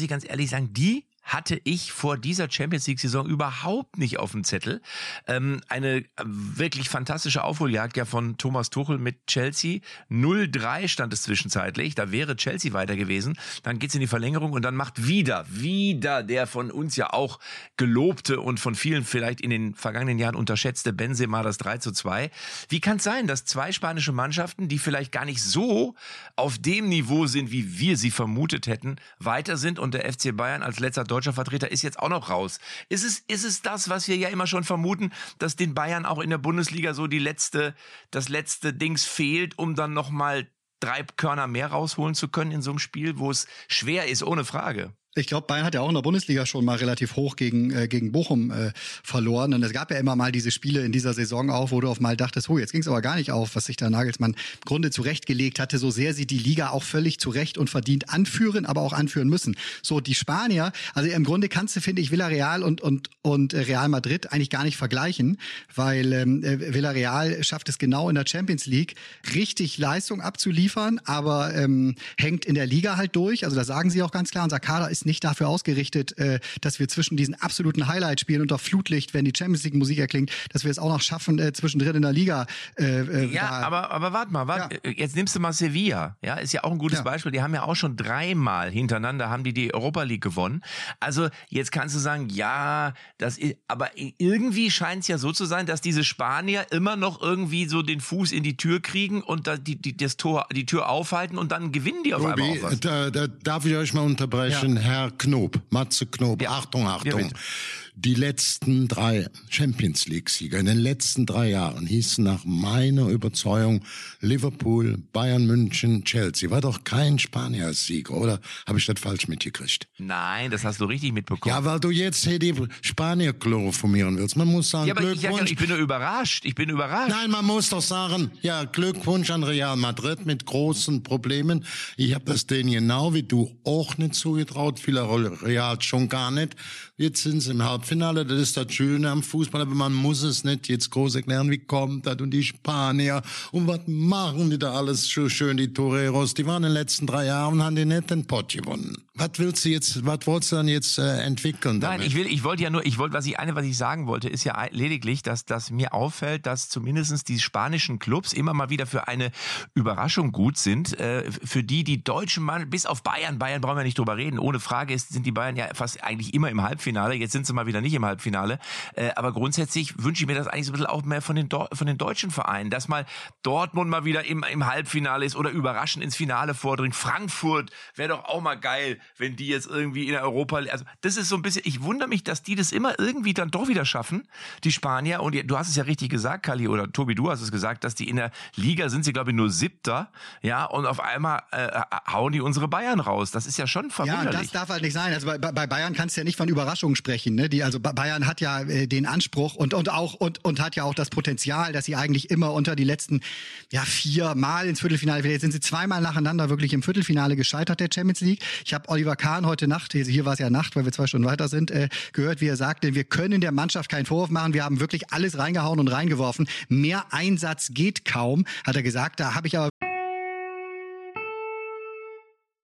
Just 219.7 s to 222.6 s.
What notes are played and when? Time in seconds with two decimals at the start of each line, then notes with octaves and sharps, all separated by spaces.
219.82 F#4
221.16 A4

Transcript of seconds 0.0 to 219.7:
ich ganz ehrlich sagen, die hatte ich vor dieser Champions League-Saison überhaupt nicht auf dem Zettel. Ähm, eine wirklich fantastische Aufholjagd ja von Thomas Tuchel mit Chelsea. 0-3 stand es zwischenzeitlich. Da wäre Chelsea weiter gewesen. Dann geht's in die Verlängerung und dann macht wieder, wieder der von uns ja auch gelobte und von vielen vielleicht in den vergangenen Jahren unterschätzte Benzema das 3 zu 2. Wie kann es sein, dass zwei spanische Mannschaften, die vielleicht gar nicht so auf dem Niveau sind, wie wir sie vermutet hätten, weiter sind und der FC Bayern als letzter Vertreter ist jetzt auch noch raus. Ist es, ist es das, was wir ja immer schon vermuten, dass den Bayern auch in der Bundesliga so die letzte, das letzte Dings fehlt, um dann nochmal drei Körner mehr rausholen zu können in so einem Spiel, wo es schwer ist, ohne Frage. Ich glaube, Bayern hat ja auch in der Bundesliga schon mal relativ hoch gegen, äh, gegen Bochum äh, verloren. Und es gab ja immer mal diese Spiele in dieser Saison auch, wo du auf mal dachtest, oh, jetzt ging es aber gar nicht auf, was sich der Nagelsmann im Grunde zurechtgelegt hatte, so sehr sie die Liga auch völlig zurecht und verdient anführen, aber auch anführen müssen. So, die Spanier, also im Grunde kannst du, finde ich, Villarreal und, und, und Real Madrid eigentlich gar nicht vergleichen, weil ähm, äh, Villarreal schafft es genau in der Champions League, richtig Leistung abzuliefern, aber ähm, hängt in der Liga halt durch. Also da sagen sie auch ganz klar, unser Kader ist nicht dafür ausgerichtet, äh, dass wir zwischen diesen absoluten Highlight-Spielen unter Flutlicht, wenn die Champions League Musik erklingt, dass wir es auch noch schaffen, äh, zwischendrin in der Liga. Äh, äh ja, aber, aber warte mal, wart, ja. jetzt nimmst du mal Sevilla, ja, ist ja auch ein gutes ja. Beispiel. Die haben ja auch schon dreimal hintereinander haben die die Europa League gewonnen. Also jetzt kannst du sagen, ja, das ist, aber irgendwie scheint es ja so zu sein, dass diese Spanier immer noch irgendwie so den Fuß in die Tür kriegen und da die, die das Tor, die Tür aufhalten und dann gewinnen die auf Ruby, einmal auch was. Da, da darf ich euch mal unterbrechen, ja. Herr Knob, Matze Knob, ja. Achtung, Achtung. Ja, die letzten drei Champions League-Sieger in den letzten drei Jahren hießen nach meiner Überzeugung Liverpool, Bayern München, Chelsea. War doch kein Spanier-Sieger, oder? Habe ich das falsch mitgekriegt? Nein, das hast du richtig mitbekommen. Ja, weil du jetzt hier die Spanier chloroformieren willst. Man muss sagen, ja, aber Glückwunsch. Ich, ich bin nur überrascht. Ich bin überrascht. Nein, man muss doch sagen, ja, Glückwunsch an Real Madrid mit großen Problemen. Ich habe das denen genau wie du auch nicht zugetraut. Viele Real schon gar nicht. Jetzt sind sie im Halbfinale Halbfinale, das ist das Schöne am Fußball, aber man muss es nicht jetzt groß erklären, wie kommt das und die Spanier und was machen die da alles so schön, die Toreros, die waren in den letzten drei Jahren, haben die nicht den Pott gewonnen. Was willst du jetzt, was wolltest du dann jetzt äh, entwickeln? Nein, damit? ich will, ich wollte ja nur, ich wollte, was ich eine, was ich sagen wollte, ist ja lediglich, dass, dass mir auffällt, dass zumindestens die spanischen Clubs immer mal wieder für eine Überraschung gut sind, äh, für die die deutschen Mann, bis auf Bayern, Bayern brauchen wir nicht drüber reden, ohne Frage ist, sind die Bayern ja fast eigentlich immer im Halbfinale, jetzt sind sie mal wieder nicht im Halbfinale, äh, aber grundsätzlich wünsche ich mir das eigentlich so ein bisschen auch mehr von den, Do von den deutschen Vereinen, dass mal Dortmund mal wieder im, im Halbfinale ist oder überraschend ins Finale vordringt, Frankfurt wäre doch auch mal geil, wenn die jetzt irgendwie in der Europa, also das ist so ein bisschen, ich wundere mich, dass die das immer irgendwie dann doch wieder schaffen, die Spanier. Und du hast es ja richtig gesagt, Kali, oder Tobi, du hast es gesagt, dass die in der Liga sind sie, glaube ich, nur siebter, ja, und auf einmal äh, hauen die unsere Bayern raus. Das ist ja schon verwunderlich. Ja, das darf halt nicht sein. Also bei, bei Bayern kannst du ja nicht von Überraschungen sprechen. Ne? Die, also Bayern hat ja äh, den Anspruch und, und auch und, und hat ja auch das Potenzial, dass sie eigentlich immer unter die letzten ja vier Mal ins Viertelfinale. Jetzt sind sie zweimal nacheinander wirklich im Viertelfinale gescheitert der Champions League. Ich habe Oliver Kahn heute Nacht, hier war es ja Nacht, weil wir zwei Stunden weiter sind, äh, gehört, wie er sagte, wir können der Mannschaft keinen Vorwurf machen. Wir haben wirklich alles reingehauen und reingeworfen. Mehr Einsatz geht kaum, hat er gesagt. Da habe ich aber